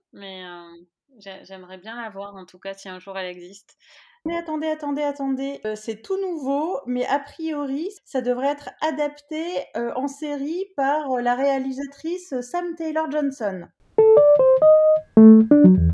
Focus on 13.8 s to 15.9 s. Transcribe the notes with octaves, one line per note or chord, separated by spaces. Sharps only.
A4
D5
C5
D#5
A3
D4
F#3
E2